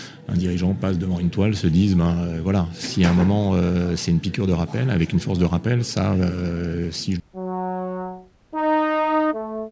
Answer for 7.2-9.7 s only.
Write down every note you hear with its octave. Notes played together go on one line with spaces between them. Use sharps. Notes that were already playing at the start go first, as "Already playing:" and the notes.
F#3
D#4
A3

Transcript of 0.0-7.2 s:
un dirigeant passe devant une toile, se disent, ben euh, voilà, si à un moment euh, c'est une piqûre de rappel, avec une force de rappel, ça, euh, si je